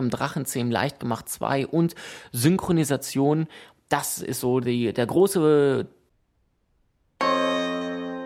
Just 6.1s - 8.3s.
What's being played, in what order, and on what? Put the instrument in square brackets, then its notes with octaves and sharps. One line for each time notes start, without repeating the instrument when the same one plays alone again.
[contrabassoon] F2 [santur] C4 [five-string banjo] C#5 [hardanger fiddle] D#5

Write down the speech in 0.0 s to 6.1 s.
um Drachenzähmen, leicht gemacht 2 und Synchronisation. Das ist so die, der große